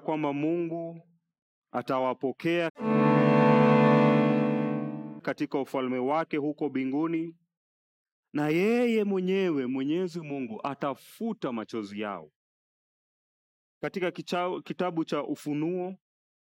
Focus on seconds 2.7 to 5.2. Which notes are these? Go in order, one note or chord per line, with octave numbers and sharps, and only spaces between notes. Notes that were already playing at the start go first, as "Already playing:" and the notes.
D3 D#3 A3 B3 D4